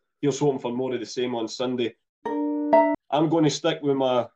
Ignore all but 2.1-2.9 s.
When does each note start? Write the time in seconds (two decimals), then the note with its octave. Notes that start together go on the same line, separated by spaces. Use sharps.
2.25 D4 A#4
2.73 E5 A#5